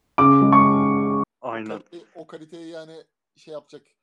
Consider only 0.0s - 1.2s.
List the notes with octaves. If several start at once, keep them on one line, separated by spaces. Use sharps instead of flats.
C#3 D6
G#3
C#6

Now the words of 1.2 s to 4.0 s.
Aynen. O, kalite, o kaliteyi yani şey yapacak.